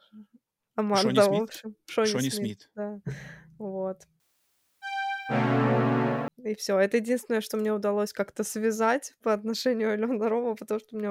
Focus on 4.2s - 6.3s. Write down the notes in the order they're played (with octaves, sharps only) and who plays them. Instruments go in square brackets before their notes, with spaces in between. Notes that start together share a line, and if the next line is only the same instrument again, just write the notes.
[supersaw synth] G5
B2 D3 A3 A#3 C#4